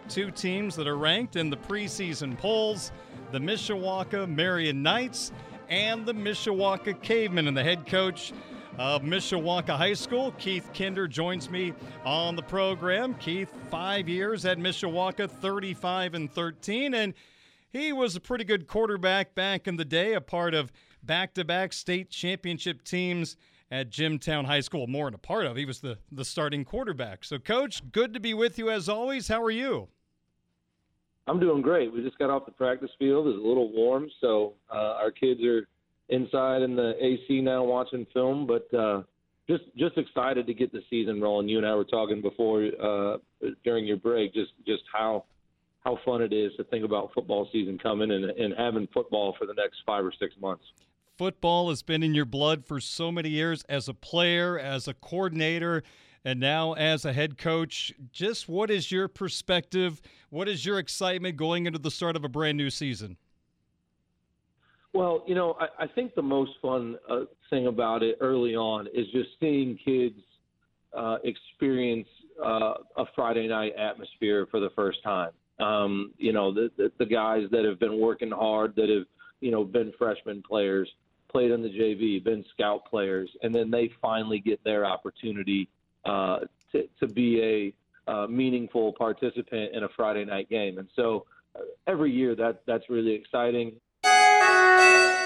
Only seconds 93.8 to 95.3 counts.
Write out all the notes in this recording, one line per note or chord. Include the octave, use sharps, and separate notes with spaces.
G#4 F#5
F#4 E5
E5